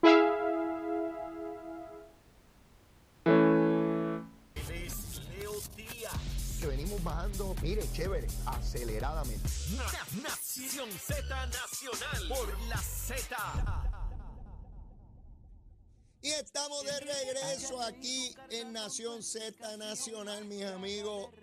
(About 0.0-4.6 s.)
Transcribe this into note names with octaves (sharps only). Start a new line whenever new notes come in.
E4 G#4 E5 F5
E3 A3 C#4